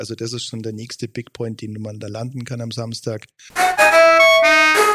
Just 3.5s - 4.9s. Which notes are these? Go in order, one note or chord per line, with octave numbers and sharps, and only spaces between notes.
F#5
D#5 G#5
E4 E5
C#6
D#4
G#4